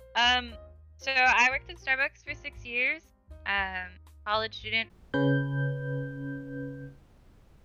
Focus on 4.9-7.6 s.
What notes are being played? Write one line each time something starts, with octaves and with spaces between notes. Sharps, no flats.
C#3 C#4 B4 G6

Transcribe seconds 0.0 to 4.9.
Um, so I worked at Starbucks for six years. Um, college student